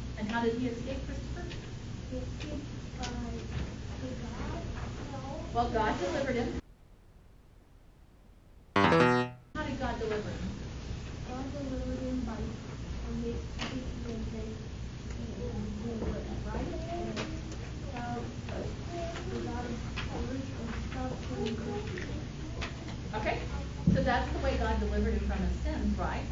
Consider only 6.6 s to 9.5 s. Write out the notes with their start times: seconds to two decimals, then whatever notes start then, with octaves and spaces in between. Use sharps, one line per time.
8.76 G2
8.84 E2
8.92 E3
9.00 B2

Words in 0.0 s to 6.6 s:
And how did he escape, Christopher? He escaped by God. No. Well, God delivered him.